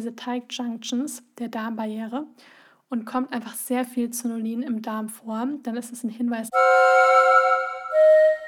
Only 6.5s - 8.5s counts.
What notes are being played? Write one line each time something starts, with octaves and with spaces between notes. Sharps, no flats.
C5 F#5 E6 F6
D#5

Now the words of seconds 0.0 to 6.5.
diese Teig-Junctions der Darmbarriere und kommt einfach sehr viel Zonulin im Darm vor. Dann ist es ein Hinweis